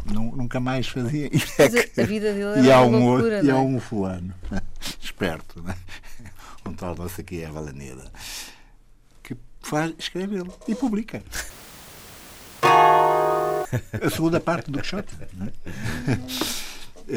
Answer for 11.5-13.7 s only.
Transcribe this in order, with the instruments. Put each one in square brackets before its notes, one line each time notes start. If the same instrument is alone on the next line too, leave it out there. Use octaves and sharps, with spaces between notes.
[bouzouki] D#3 D#4 G#4 [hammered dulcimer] F4 F#4 A5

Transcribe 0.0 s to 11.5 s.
Não, nunca mais fazia. E, é que, a vida dele e há um loucura, outro, E há um fulano, esperto, né? um tal nosso aqui é a Valaneda faz, escreve ele e publica